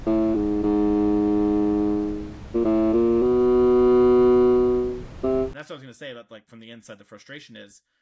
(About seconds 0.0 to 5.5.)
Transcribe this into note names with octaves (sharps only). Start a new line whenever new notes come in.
A2
G#2
G#2
A#2
A2
A#2
B2
C3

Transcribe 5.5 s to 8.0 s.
That's what i was to say about like from the inside the frustration is